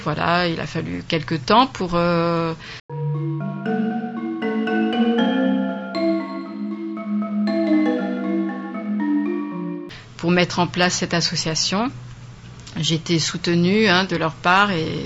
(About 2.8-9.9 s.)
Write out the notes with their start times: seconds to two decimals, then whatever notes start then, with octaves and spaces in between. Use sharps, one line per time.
2.90 D3
3.14 E4
3.41 G3
3.66 A3 A#3 A4
3.91 A#3
4.17 E4
4.42 A3 C#4 A4
4.67 A3 E4 A4
4.93 A3 A#3 A#4
5.18 G3 C4 C5
5.44 G3
5.69 G3
5.95 E4 E5
6.20 C#4
6.46 G#3
6.71 E4
6.97 G#3
7.22 G#3
7.47 B3 E4 E5
7.67 D#4 D#5
7.73 B3
7.86 B3 B4
7.98 G3
8.24 E4
8.49 B3
8.74 G#3
9.00 D4
9.26 F4
9.52 F3